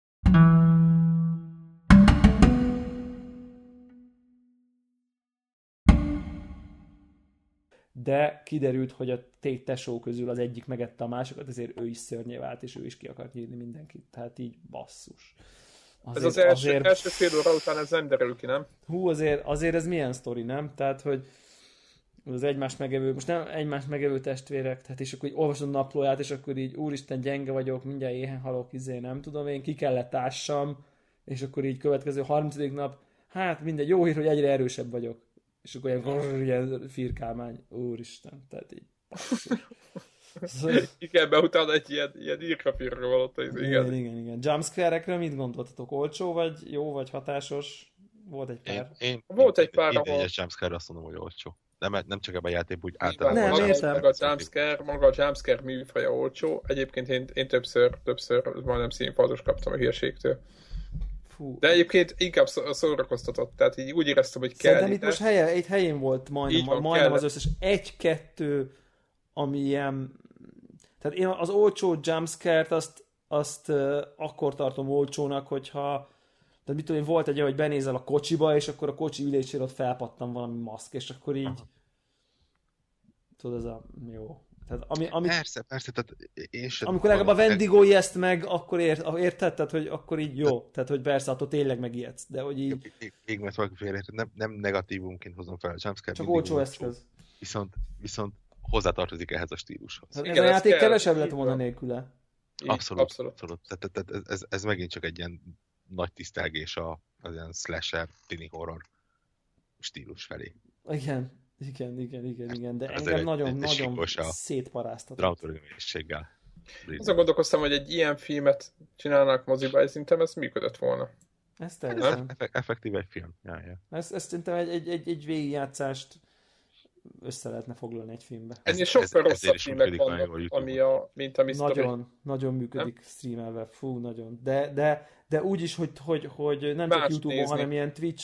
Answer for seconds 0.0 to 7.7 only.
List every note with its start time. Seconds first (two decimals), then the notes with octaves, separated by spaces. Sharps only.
0.26 F#3
0.34 E3
1.90 G3
2.08 D4
2.24 A3
2.42 B3
5.89 D4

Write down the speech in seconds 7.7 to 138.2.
de kiderült, hogy a tét tesó közül az egyik megette a másikat, ezért ő is szörnyé vált, és ő is ki akart nyírni mindenkit. Tehát így basszus. Azért, ez az első, azért... első fél óra után ez nem derül ki, nem? Hú, azért, azért ez milyen sztori, nem? Tehát, hogy az egymás megevő, most nem egymás megevő testvérek, tehát és akkor így olvasod a naplóját, és akkor így úristen gyenge vagyok, mindjárt éhen halok, izé, nem tudom én, ki kellett tássam, és akkor így következő 30. nap, hát mindegy, jó hír, hogy egyre erősebb vagyok. És akkor ilyen, ilyen firkálmány, úristen, tehát így. Igen, be utána egy ilyen, ilyen írkapírra valott. Igen, igen, igen. igen. Jumpscare-ekre mit gondoltatok? Olcsó, vagy jó, vagy hatásos? Volt egy pár. Én, én, Volt egy pár, én, ahol... Én egy jumpscare azt mondom, hogy olcsó. Nem, nem csak ebben a játékban, úgy általában. Nem, maga, értem. Maga a jumpscare, maga a jumpscare műfaja olcsó. Egyébként én, én többször, többször majdnem színfados kaptam a hírségtől. Fú. De egyébként inkább szórakoztatott, tehát így úgy éreztem, hogy kell. Szerintem itt most helye, egy helyén volt majdnem, van, majdnem az összes egy-kettő, ami ilyen... Tehát én az olcsó jumpscare-t azt, azt uh, akkor tartom olcsónak, hogyha tehát mit tudom én, volt egy olyan, hogy benézel a kocsiba, és akkor a kocsi ülésére ott felpattan valami maszk, és akkor így Aha. tudod, ez a jó. Tehát ami, ami, persze, persze, tehát én sem Amikor legalább a Wendigói ezt meg, akkor ért, érted? Tehát, hogy akkor így jó. De, tehát, hogy persze, attól tényleg megijedsz. De hogy így... Még mert valaki félre, nem, nem negatívumként hozom fel a jumpscare. Csak olcsó eszköz. Viszont, viszont hozzátartozik ehhez a stílushoz. Hát ez a játék kevesebb lett volna nélküle. Abszolút, abszolút. abszolút. Tehát, tehát ez, ez, megint csak egy ilyen nagy tisztelgés a, az ilyen slasher, tini horror stílus felé. Igen, igen, igen, igen, igen, de Ez engem nagyon-nagyon szétparáztat. Dramaturgiaiséggel. Azon gondolkoztam, hogy egy ilyen filmet csinálnak moziba, és szerintem ez működött volna. Ez teljesen. Ez effektív egy film. Ja, ja. Ez, ez szerintem egy, egy, egy, egy végigjátszást össze lehetne foglalni egy filmbe. Ennél sokkal rosszabb filmek vannak, ami a, mint a Mr. Nagyon, nagyon működik nem? streamelve, fú, nagyon. De, de, de úgy is, hogy, hogy, hogy nem Más csak YouTube-on, hanem ilyen Twitch